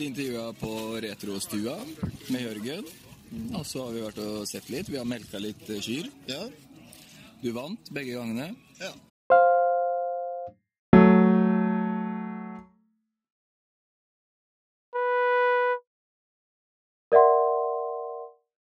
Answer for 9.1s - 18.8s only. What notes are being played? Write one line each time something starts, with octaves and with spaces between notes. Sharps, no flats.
C5 F5
F#3 A3
B4
A#4 D5 E5 F#5 C6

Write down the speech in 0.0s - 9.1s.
intervjua på Retrostua med Jørgen. Og så har vi vært og sett litt. Vi har melka litt eh, kyr. Ja. Du vant begge gangene. ja.